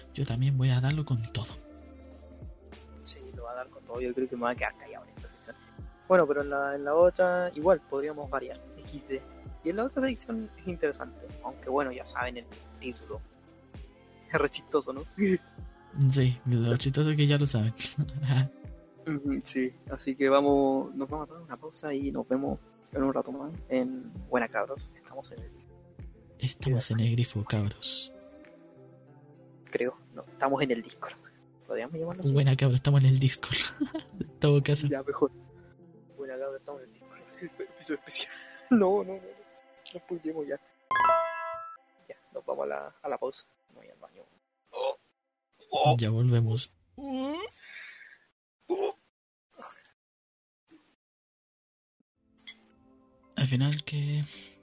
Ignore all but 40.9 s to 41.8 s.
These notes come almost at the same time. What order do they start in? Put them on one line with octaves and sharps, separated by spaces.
C6 G#6 B5 E6 E5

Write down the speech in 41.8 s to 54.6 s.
Ya, nos vamos a la, a la pausa. No voy al baño. Oh. Ya volvemos al final que